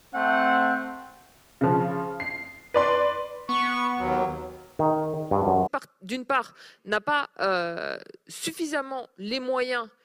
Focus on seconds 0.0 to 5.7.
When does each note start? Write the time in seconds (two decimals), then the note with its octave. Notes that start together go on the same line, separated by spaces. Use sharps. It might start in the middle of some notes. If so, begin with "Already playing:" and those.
0.14 A3 C4 F#5
1.61 C#3 F3
2.20 C7
2.74 B4 D5 C6
3.49 B3 C#6
3.98 D#2 F#3
4.79 D#3
5.31 G2
5.47 F#2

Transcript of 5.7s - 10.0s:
part, part n'a pas euh, suffisamment les moyens,